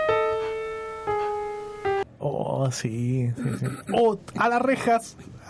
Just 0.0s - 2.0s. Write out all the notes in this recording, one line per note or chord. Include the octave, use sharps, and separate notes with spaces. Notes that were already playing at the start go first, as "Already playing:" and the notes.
Already playing: D#5
A4
G#4
G4